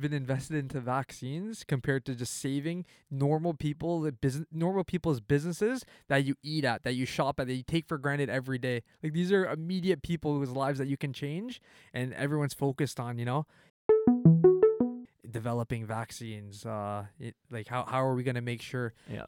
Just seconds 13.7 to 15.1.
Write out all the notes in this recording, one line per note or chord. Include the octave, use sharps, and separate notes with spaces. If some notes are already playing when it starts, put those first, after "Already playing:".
A4
B3
E3
F#4
A4
B3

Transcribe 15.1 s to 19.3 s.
developing vaccines. Uh, it, like how how are we gonna make sure yeah.